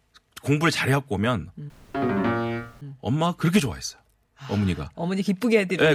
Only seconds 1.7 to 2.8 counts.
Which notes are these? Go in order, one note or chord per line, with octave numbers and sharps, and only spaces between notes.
C#3
B2
G2
F#2
A#2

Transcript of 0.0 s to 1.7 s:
공부를 잘해갖고 오면